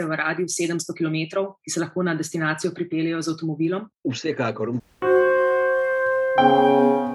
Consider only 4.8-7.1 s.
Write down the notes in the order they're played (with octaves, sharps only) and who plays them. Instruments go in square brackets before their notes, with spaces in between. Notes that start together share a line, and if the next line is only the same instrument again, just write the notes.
[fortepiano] F#4 [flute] C5
[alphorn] C#3 [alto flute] B3 [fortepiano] G5